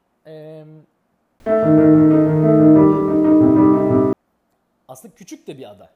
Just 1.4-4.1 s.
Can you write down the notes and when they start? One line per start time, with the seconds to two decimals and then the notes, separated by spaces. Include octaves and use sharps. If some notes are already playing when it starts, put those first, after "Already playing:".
1.46 A3
1.62 D#3
1.77 D#3
1.95 D#3
2.11 D#4
2.26 D#3
2.43 A3
2.60 D#3
2.75 G3
2.92 G3
3.08 D#4
3.24 D#4
3.40 C3
3.56 G3
3.73 D#4
3.90 C3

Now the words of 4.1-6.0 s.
aslında küçük de bir ada.